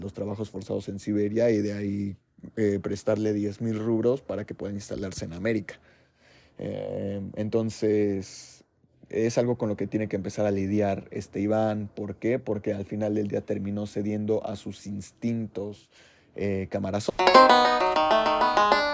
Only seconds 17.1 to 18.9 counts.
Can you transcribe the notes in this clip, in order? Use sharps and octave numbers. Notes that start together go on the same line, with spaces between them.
F#3
C#5
D#3 C4 C5
B3
D#4
F#3
D#3
A3
D#3
B3
G#3
D4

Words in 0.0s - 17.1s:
los trabajos forzados en Siberia y de ahí eh, prestarle 10 mil rubros para que puedan instalarse en América. Eh, entonces, es algo con lo que tiene que empezar a lidiar este Iván. ¿Por qué? Porque al final del día terminó cediendo a sus instintos eh,